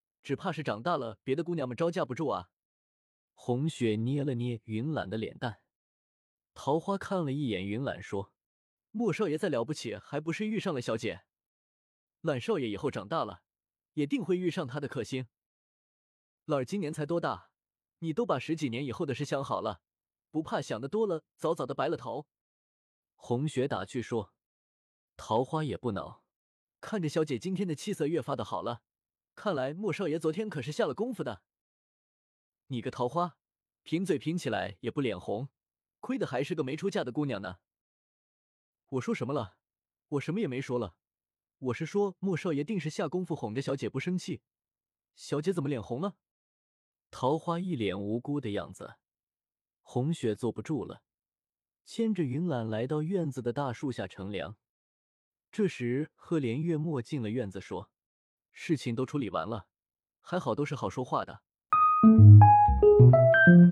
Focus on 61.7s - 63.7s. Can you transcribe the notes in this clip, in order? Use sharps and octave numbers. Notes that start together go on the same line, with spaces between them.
D#6
A3
G#2
G#5
C2
G#4
B2
E5
G6
F3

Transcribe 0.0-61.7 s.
只怕是长大了，别的姑娘们招架不住啊！”红雪捏了捏云兰的脸蛋，桃花看了一眼云兰，说：“莫少爷再了不起，还不是遇上了小姐？懒少爷以后长大了，也定会遇上他的克星。”老儿今年才多大，你都把十几年以后的事想好了，不怕想的多了，早早的白了头。红雪打趣说：“桃花也不恼，看着小姐今天的气色越发的好了，看来莫少爷昨天可是下了功夫的。你个桃花，贫嘴贫起来也不脸红，亏的还是个没出嫁的姑娘呢。我说什么了？我什么也没说了，我是说莫少爷定是下功夫哄着小姐不生气，小姐怎么脸红了？”桃花一脸无辜的样子，红雪坐不住了，牵着云岚来到院子的大树下乘凉。这时，赫连月末进了院子，说：“事情都处理完了，还好都是好说话的，